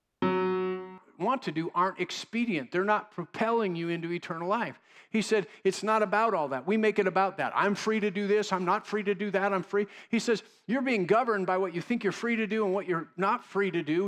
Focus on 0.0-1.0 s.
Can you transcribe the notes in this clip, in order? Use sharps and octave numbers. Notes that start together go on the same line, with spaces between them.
F#3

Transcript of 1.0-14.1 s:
want to do aren't expedient. They're not propelling you into eternal life. He said, it's not about all that. We make it about that. I'm free to do this. I'm not free to do that. I'm free. He says, you're being governed by what you think you're free to do and what you're not free to do.